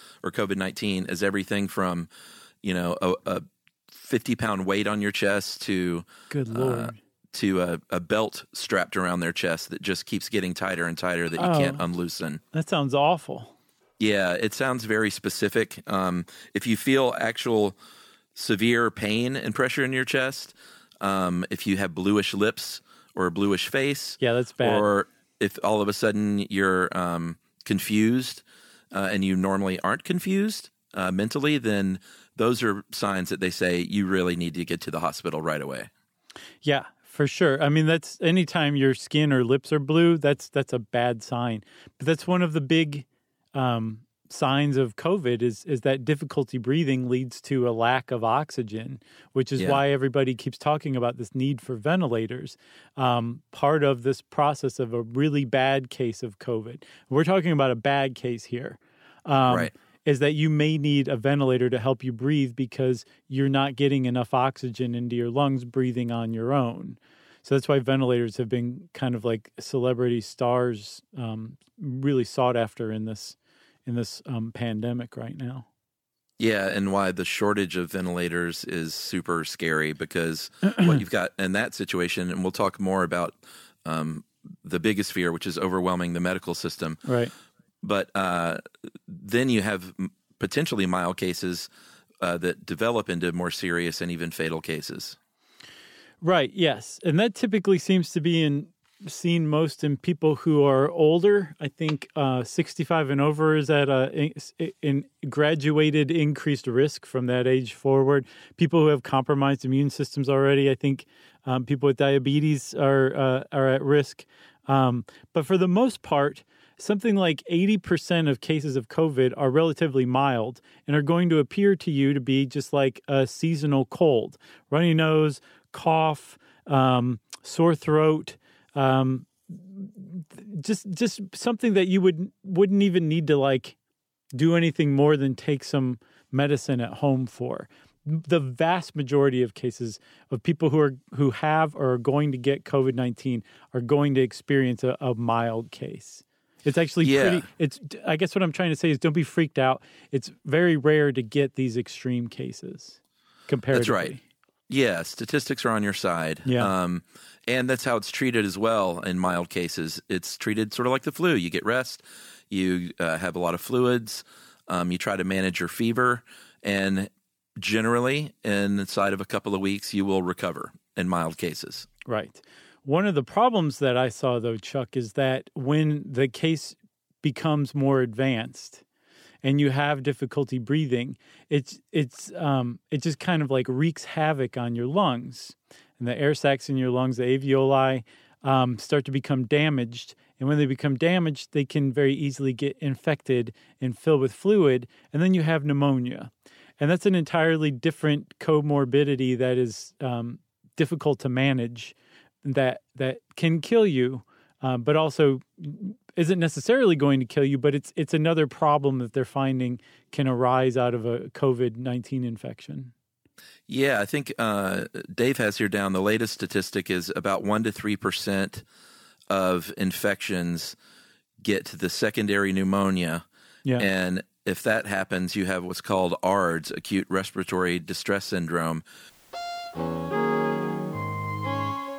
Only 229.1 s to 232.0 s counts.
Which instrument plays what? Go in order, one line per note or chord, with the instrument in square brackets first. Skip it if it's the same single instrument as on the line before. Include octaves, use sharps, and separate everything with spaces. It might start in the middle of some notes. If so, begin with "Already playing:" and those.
[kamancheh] F5
[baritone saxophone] E2 [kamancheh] C#4
[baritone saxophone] D#3 [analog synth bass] F#3 [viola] A#3 G#4
[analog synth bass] G#2 [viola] C6
[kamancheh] C#4 C#5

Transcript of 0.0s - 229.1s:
or COVID nineteen as everything from you know a, a fifty pound weight on your chest to Good lord. to a, a belt strapped around their chest that just keeps getting tighter and tighter that you Oh. can't unloosen. that sounds awful. Yeah, it sounds very specific. Um, if you feel actual severe pain and pressure in your chest, um, if you have bluish lips or a bluish face, Yeah, that's bad. or if all of a sudden you're um, confused uh, and you normally aren't confused uh, mentally, then those are signs that they say you really need to get to the hospital right away. Yeah, for sure. I mean, that's anytime your skin or lips are blue, that's that's a bad sign. But that's one of the big um, signs of COVID is is that difficulty breathing leads to a lack of oxygen, which is Yeah. why everybody keeps talking about this need for ventilators. Um, part of this process of a really bad case of COVID. We're talking about a bad case here. Um, Right. Is that you may need a ventilator to help you breathe because you're not getting enough oxygen into your lungs breathing on your own. So that's why ventilators have been kind of like celebrity stars, um, really sought after in this in this um, pandemic right now. Yeah, and why the shortage of ventilators is super scary because what you've got in that situation, and we'll talk more about um, the biggest fear, which is overwhelming the medical system. Right. But uh, then you have potentially mild cases uh, that develop into more serious and even fatal cases. Right. Yes, and that typically seems to be in seen most in people who are older. I think uh, 65 and over is at a in graduated increased risk from that age forward. People who have compromised immune systems already. I think um, people with diabetes are uh, are at risk. Um, but for the most part, something like 80% of cases of COVID are relatively mild and are going to appear to you to be just like a seasonal cold, runny nose, cough, um, sore throat, um, just just something that you would wouldn't even need to like do anything more than take some medicine at home for. The vast majority of cases of people who are who have or are going to get COVID nineteen are going to experience a, a mild case. It's actually Yeah. pretty. It's. I guess what I'm trying to say is, don't be freaked out. It's very rare to get these extreme cases. Comparatively, That's right. Yeah, statistics are on your side. Yeah. Um, and that's how it's treated as well in mild cases. It's treated sort of like the flu. You get rest, you uh, have a lot of fluids, um, you try to manage your fever, and generally, inside of a couple of weeks, you will recover in mild cases. Right. One of the problems that I saw, though, Chuck, is that when the case becomes more advanced and you have difficulty breathing, it's it's um, it just kind of like wreaks havoc on your lungs, and the air sacs in your lungs, the alveoli, um, start to become damaged. And when they become damaged, they can very easily get infected and fill with fluid, and then you have pneumonia. And that's an entirely different comorbidity that is um, difficult to manage that that can kill you, um, but also isn't necessarily going to kill you. But it's it's another problem that they're finding can arise out of a COVID nineteen infection. Yeah, I think uh, Dave has here down the latest statistic is about 1% to 3% of infections get to the secondary pneumonia. Yeah. And if that happens, you have what's called ARDS, acute respiratory distress syndrome.